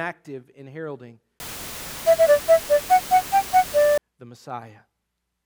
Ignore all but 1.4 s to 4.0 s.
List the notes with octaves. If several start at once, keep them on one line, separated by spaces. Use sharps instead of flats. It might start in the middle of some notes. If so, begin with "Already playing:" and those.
E5
E5
D5
E5
D5
F#5
F#5
G5
F#5
D5